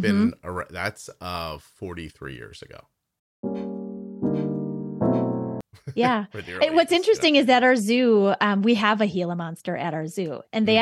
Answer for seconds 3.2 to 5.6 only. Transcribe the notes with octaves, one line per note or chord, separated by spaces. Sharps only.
G3 A#3 C#4
D3 G3 A#3 D#4
B2 F#3 A3 C4 E4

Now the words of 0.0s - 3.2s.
been a, that's uh 43 years ago.